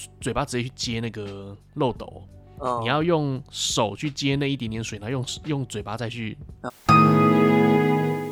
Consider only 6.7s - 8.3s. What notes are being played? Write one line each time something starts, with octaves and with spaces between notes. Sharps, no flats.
A2 D#3 B3 G#4 D#6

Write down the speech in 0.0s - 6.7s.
嘴巴直接去接那个漏斗，哦、你要用手去接那一点点水，然后用用嘴巴再去